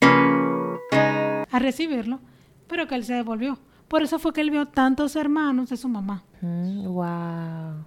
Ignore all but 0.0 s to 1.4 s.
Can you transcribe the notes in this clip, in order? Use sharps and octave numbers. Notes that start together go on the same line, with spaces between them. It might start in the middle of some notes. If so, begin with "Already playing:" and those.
C#3 F3 A#3 C#4 B4
C#3 G#3 D#4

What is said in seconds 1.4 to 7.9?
A recibirlo. Pero que él se devolvió. Por eso fue que él vio tantos hermanos de su mamá. Mm, wow.